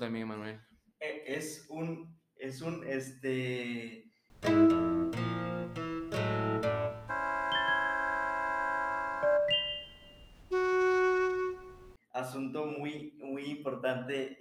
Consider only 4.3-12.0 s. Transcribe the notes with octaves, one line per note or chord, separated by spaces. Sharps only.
G#2 G#3 E4
F2
A#2 F3
E3
A2 F#3 G#3
F#2 A2 D5
C#4 E4 C5
A6 G7
G#6
D5
B6 F7 G7
F#4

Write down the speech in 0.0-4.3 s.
también, Manuel. Eh, es un, es un este,